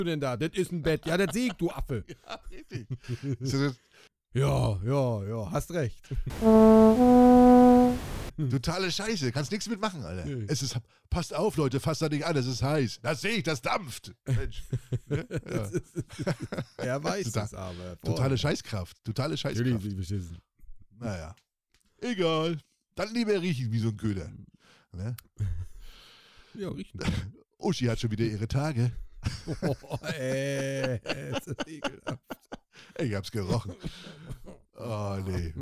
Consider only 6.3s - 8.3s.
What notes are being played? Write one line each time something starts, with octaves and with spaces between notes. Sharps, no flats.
A3
B3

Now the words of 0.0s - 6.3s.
du denn da? Das ist ein Bett. Ja, das sehe ich, du Affe. Ja, richtig. Das Ja, ja, ja, hast recht.